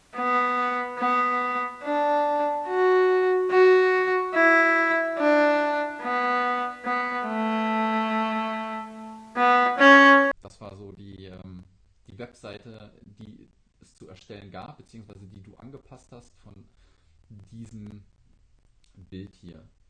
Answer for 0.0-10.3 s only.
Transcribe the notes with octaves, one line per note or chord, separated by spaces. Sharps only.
B3
B3
D4
F#4
F#4
E4
D4
B3
B3
A3
B3
C#4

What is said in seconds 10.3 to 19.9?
Das war so die, ähm, die Webseite, die es zu erstellen gab, beziehungsweise die du angepasst hast von diesem Bild hier.